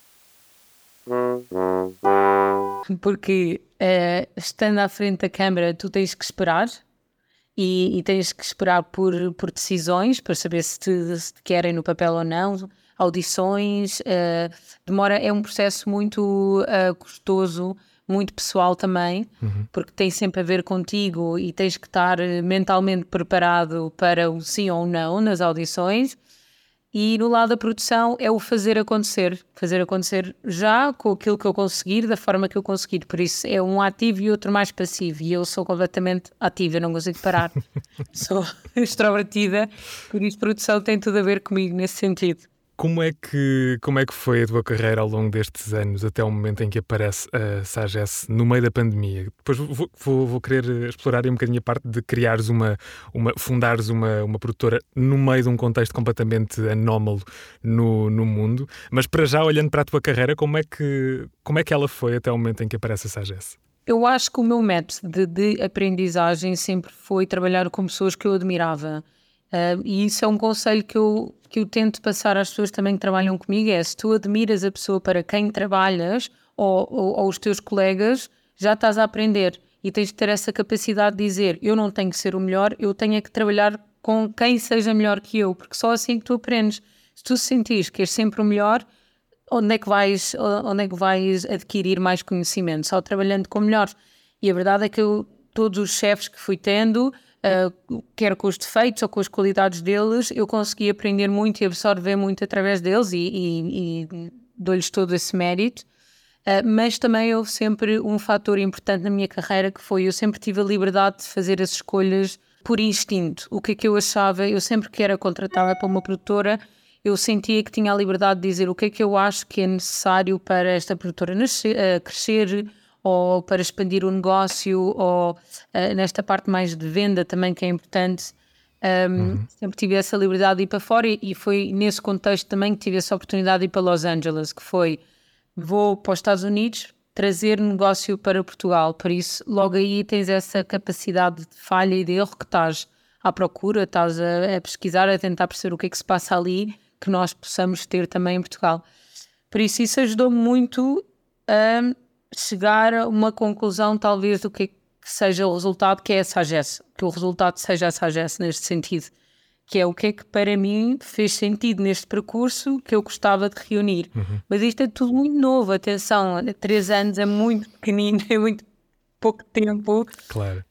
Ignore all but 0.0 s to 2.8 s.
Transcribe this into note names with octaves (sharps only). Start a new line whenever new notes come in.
B2
F#2
G2 G4 B4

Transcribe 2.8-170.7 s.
porque uh, estando à frente da câmara, tu tens que esperar e, e tens que esperar por, por decisões para saber se te, se te, querem no papel ou não, audições. Uh, demora, é um processo muito uh, custoso muito pessoal também, uhum. porque tem sempre a ver contigo e tens que estar eh, mentalmente preparado para o sim ou não nas audições. E no lado da produção é o fazer acontecer, fazer acontecer já com aquilo que eu conseguir, da forma que eu conseguir. Por isso é um ativo e outro mais passivo. E eu sou completamente ativa, eu não consigo parar. sou extrovertida, por isso produção tem tudo a ver comigo nesse sentido. Como é, que, como é que foi a tua carreira ao longo destes anos, até o momento em que aparece a Sagesse no meio da pandemia? Depois vou, vou, vou querer explorar um bocadinho a parte de criares uma, uma fundares uma, uma produtora no meio de um contexto completamente anómalo no, no mundo. Mas para já, olhando para a tua carreira, como é que, como é que ela foi até o momento em que aparece a Sagesse? Eu acho que o meu método de, de aprendizagem sempre foi trabalhar com pessoas que eu admirava. E isso é um conselho que eu, que eu tento passar às pessoas também que trabalham comigo: é se tu admiras a pessoa para quem trabalhas ou, ou, ou os teus colegas, já estás a aprender e tens de ter essa capacidade de dizer: eu não tenho que ser o melhor, eu tenho que trabalhar com quem seja melhor que eu, porque só assim que tu aprendes. Se tu sentires que és sempre o melhor, onde é que vais, onde é que vais adquirir mais conhecimento? Só trabalhando com melhores. E a verdade é que eu, todos os chefes que fui tendo, uh, quer com os defeitos ou com as qualidades deles, eu consegui aprender muito e absorver muito através deles e, e, e dou-lhes todo esse mérito. Uh, mas também houve sempre um fator importante na minha carreira que foi eu sempre tive a liberdade de fazer as escolhas por instinto. O que é que eu achava? Eu sempre que era contratada para uma produtora, eu sentia que tinha a liberdade de dizer o que é que eu acho que é necessário para esta produtora nascer, uh, crescer ou para expandir o negócio, ou uh, nesta parte mais de venda também, que é importante. Um, uhum. Sempre tive essa liberdade de ir para fora e, e, foi nesse contexto também que tive essa oportunidade de ir para Los Angeles, que foi vou para os Estados Unidos trazer negócio para Portugal. Por isso, logo aí tens essa capacidade de falha e de erro que estás à procura, estás a, a pesquisar, a tentar perceber o que é que se passa ali, que nós possamos ter também em Portugal. Por isso, isso ajudou-me muito a chegar a uma conclusão, talvez, do que, seja o resultado, que é a sagesse. Que o resultado seja a sagesse neste sentido. Que é o que é que para mim fez sentido neste percurso que eu gostava de reunir. Uhum. Mas isto é tudo muito novo, atenção, três anos é muito pequenino, é muito pouco tempo claro.